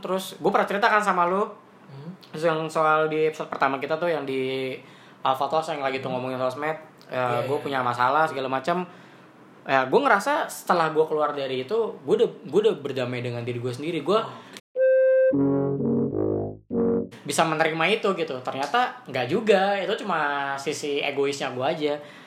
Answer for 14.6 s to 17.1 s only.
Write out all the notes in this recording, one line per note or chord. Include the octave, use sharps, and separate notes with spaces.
C5
F#2 C#3 C#4
G2 C#3 A#3
G#1
A#1 F#2 A#3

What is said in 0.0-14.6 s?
Terus gue pernah ceritakan sama lo, Hmm. Terus yang soal di episode pertama kita tuh yang di Alpha Talks yang lagi tuh ngomongin sosmed, ya, Iya, gue iya. punya masalah segala macam. Ya, gue ngerasa setelah gue keluar dari itu, gue udah gue udah berdamai dengan diri gue sendiri. Gue Oke.